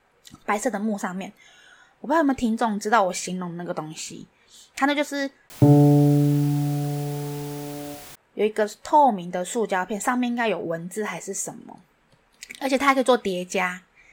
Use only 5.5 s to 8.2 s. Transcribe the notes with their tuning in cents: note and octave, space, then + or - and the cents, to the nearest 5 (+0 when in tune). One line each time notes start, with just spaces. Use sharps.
D3 -20